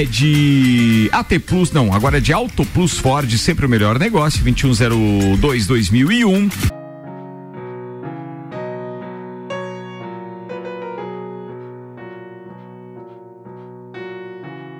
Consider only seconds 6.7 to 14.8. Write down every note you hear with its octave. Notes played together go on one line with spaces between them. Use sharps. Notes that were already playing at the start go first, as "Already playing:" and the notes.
Already playing: C#3 E3 D#5
C#3 F#3
B2 F#3
C#3 E3
B2 F#3 D#5
B2 F#3
B2 F#3 C#5
A#2 F#3
A#2 F#3 B4
B4
A#4
B2 F#3 G#4
B2 F#3
A#2 F#3 F#4
B2 F#3
A#2 F#3
B2 F#3
A#2 F#3 F#4
C#3 E3 F#4